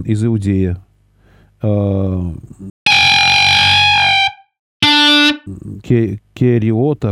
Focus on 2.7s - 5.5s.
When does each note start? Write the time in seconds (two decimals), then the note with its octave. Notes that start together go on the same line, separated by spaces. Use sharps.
2.87 G5 G#5
4.83 D4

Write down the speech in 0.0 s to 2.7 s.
из Иудеи, Э,